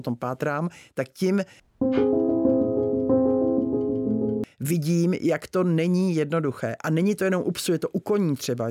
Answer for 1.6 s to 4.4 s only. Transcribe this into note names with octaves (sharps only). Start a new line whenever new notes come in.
C4
G#4
E4
E4
C4
C4
G#4
C4
C4
G#4
E4
C4
G#4
C4
A3
G#4